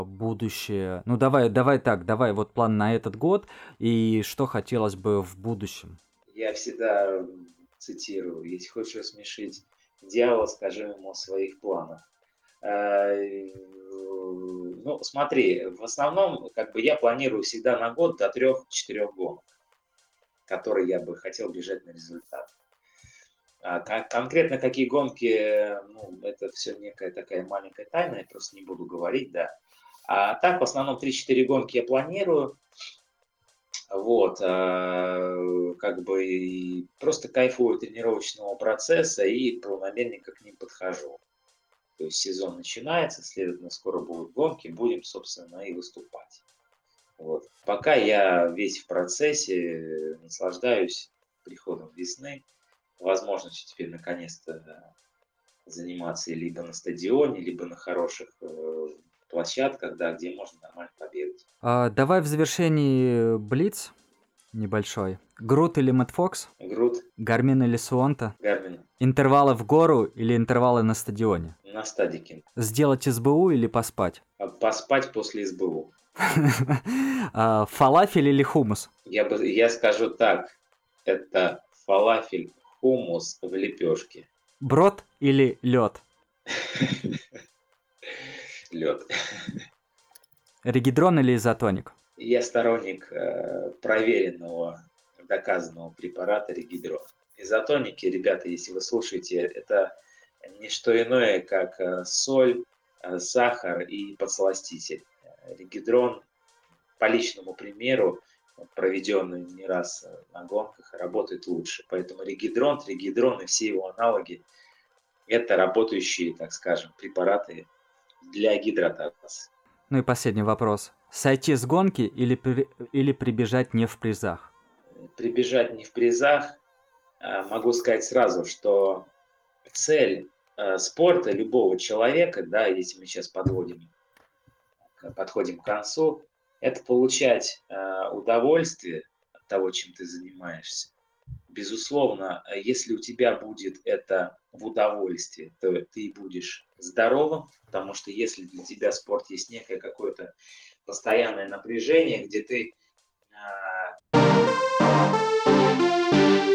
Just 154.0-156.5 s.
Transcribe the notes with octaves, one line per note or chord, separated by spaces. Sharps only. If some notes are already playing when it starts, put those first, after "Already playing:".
C3 D#3 G3 A#3 D4 A#4
C5
D3 G3 A#3 D#4
A4
D3 G3 C4
F4
D3 G3 D4 G4